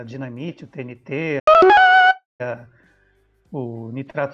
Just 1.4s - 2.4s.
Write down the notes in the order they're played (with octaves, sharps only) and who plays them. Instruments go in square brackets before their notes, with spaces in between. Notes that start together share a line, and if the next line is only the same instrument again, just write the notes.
[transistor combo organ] D#5
E5
F#4
G#5
F#5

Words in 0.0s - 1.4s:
dinamite, o TNT,